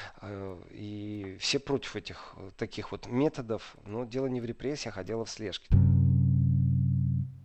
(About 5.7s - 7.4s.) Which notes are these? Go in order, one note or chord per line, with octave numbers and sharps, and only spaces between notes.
F#2 C3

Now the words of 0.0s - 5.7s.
Э, и все против этих э, таких вот методов. Но дело не в репрессиях, а дело в слежке.